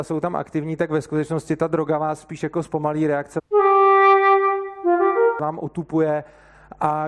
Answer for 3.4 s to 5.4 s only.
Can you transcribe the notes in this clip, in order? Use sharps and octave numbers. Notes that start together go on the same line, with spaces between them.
G#4
G4
F4
G4
A#4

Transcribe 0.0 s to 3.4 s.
jsou tam aktivní, tak ve skutečnosti ta droga vás spíš jako zpomalí reakce